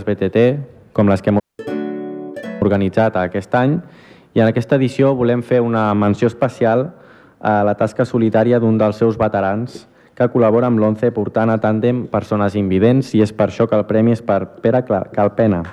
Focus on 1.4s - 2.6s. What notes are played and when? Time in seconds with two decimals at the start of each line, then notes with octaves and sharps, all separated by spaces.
1.59 A4
1.67 D3 F#3 A3 D4 F#4
2.36 D5
2.43 F#3 A3 B4 E5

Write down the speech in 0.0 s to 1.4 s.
BTT, com les que hem